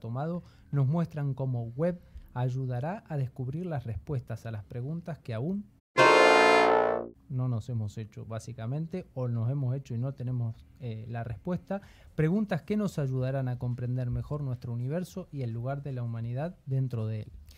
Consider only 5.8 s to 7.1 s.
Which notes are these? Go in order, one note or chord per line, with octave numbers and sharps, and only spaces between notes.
A#1 D#4 F4 F#4 A4 C5